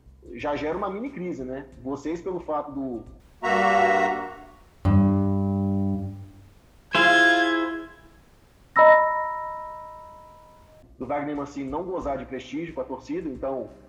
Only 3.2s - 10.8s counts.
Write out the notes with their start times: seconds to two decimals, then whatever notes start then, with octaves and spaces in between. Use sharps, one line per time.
3.43 G2 A#3 F#4 E5 A#5
4.85 G2
6.95 E4 F4 G#4 C5 G#6
8.76 D#5 A#5 B5 E6 A#6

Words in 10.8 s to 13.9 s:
do Wagner Mancini não gozar de prestígio com a torcida, então,